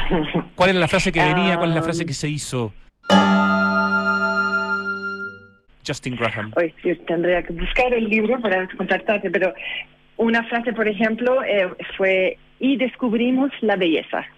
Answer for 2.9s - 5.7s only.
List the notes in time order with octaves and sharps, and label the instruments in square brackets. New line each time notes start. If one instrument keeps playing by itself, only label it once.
[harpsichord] G2 [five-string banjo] D5 G#5 [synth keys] E5 A5 D#6 [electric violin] F6